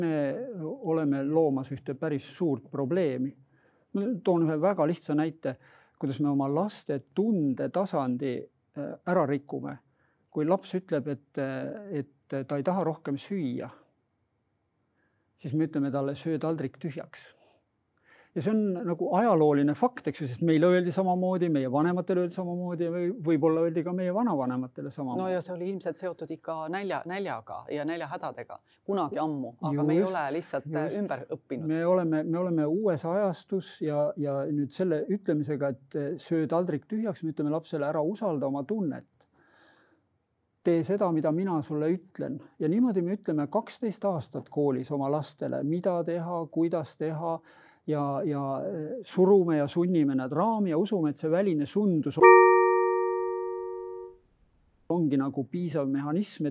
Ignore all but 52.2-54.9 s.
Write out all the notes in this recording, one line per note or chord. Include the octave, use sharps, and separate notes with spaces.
F#4 A#4 A#5 D6 A#6 D7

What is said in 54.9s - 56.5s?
ongi nagu piisav mehhanism,